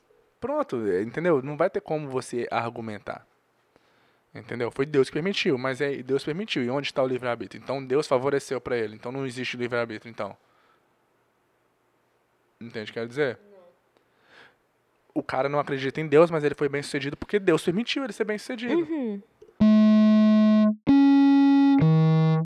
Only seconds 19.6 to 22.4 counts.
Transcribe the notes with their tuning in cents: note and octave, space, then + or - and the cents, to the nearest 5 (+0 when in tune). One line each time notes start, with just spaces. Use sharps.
A3 -40
C#4 +5
D#3 +40